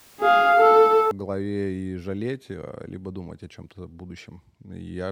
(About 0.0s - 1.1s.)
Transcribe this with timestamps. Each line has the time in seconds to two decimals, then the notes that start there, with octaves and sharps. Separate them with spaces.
0.21 G#4 F5
0.59 A4